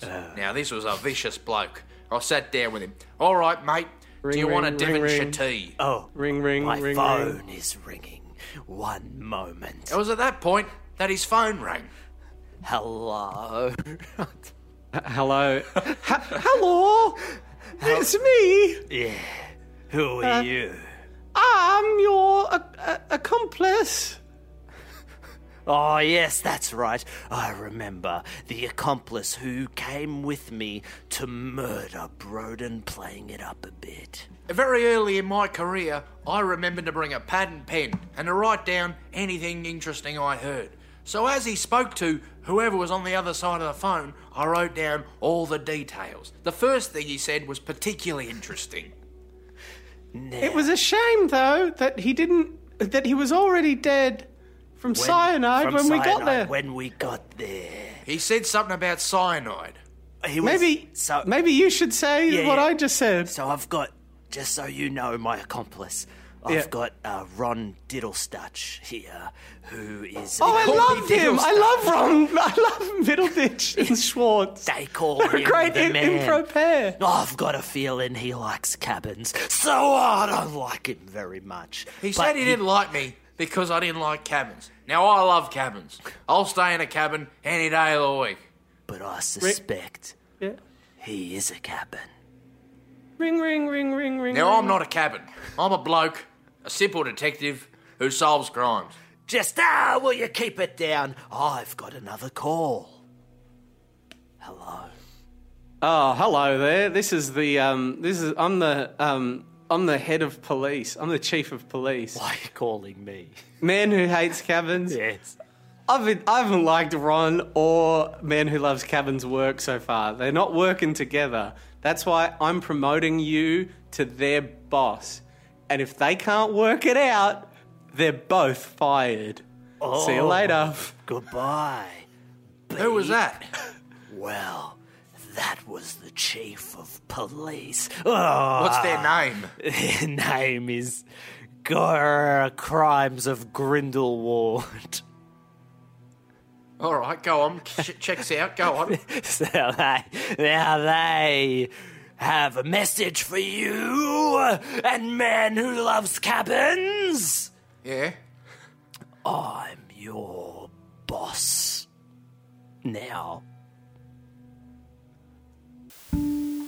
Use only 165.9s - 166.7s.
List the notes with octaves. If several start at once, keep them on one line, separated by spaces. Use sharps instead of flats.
D4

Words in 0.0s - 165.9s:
Uh. now, this was a vicious bloke. I sat down with him. All right, mate. do Ring, you want a ring, ring, Devonshire ring. tea? Oh, Ring, ring, my ring, phone ring. is ringing. One moment. It was at that point that his phone rang. Hello. Uh, hello, Ha- hello, it's me. yeah. Who are you? I'm your uh, uh, accomplice. Oh, yes, that's right. I remember the accomplice who came with me to murder Broden, playing it up a bit. Very early in my career, I remembered to bring a pad and pen and to write down anything interesting I heard. So as he spoke to whoever was on the other side of the phone, I wrote down all the details. The first thing he said was particularly interesting. It was a shame though that he didn't. That he was already dead from cyanide From when we got cyanide, there. When we got there. He said something about cyanide. He was, maybe, so, maybe you should say Yeah, what yeah. I just said. So I've got, just so you know, my accomplice. I've Yeah. got uh, Ron Diddlestutch here, who is. Oh, I called loved me him. Fiddlestar. I love Ron. I love Middleditch and Schwartz. They call They're a him great the in- man. impro pair. I've got a feeling he likes cabins, so I don't like him very much. He But said he, didn't like me because I didn't like cabins. Now I love cabins. I'll stay in a cabin any day of the week. But I suspect Yeah. he is a cabin. Ring, ring, ring, ring, ring. Now ring. I'm not a cabin. I'm a bloke, a simple detective who solves crimes. Just ah, will you keep it down? I've got another call. Hello. Oh, hello there. This is the um. This is I'm the um. I'm the head of police. I'm the chief of police. Why are you calling me? Man who hates cabins. Yes. I've been, I haven't liked Ron or Man Who Loves Cabins work so far. They're not working together. That's why I'm promoting you to their boss. And if they can't work it out, they're both fired. See you oh, later. Goodbye. Who was that? Well, that was the chief of police. Oh, What's their name? Their name is Grr Crimes of Grindelwald. All right, go on. Ch- checks out. Go on. so they, now they have a message for you and man who loves cabins. Yeah. I'm your boss. Now,